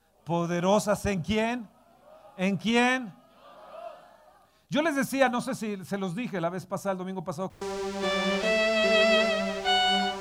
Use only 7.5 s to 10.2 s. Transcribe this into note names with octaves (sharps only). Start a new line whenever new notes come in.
G3
F#3 D5
A3 E5
G3
G3
F#5